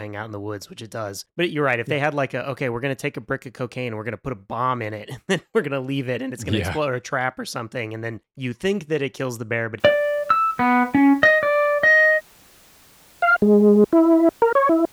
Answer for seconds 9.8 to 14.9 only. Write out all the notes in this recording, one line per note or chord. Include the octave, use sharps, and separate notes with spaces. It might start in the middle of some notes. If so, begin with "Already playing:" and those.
D5
E6
B3
C#4
D#5
D5
D#5
F5
G#3
E4
A#4
C#5
E4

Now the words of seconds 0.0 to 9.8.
hang out in the woods, which it does. But you're right. If they had like a okay, we're gonna take a brick of cocaine and we're gonna put a bomb in it, and then we're gonna leave it, and it's gonna Yeah. explode a trap or something, and then you think that it kills the bear, but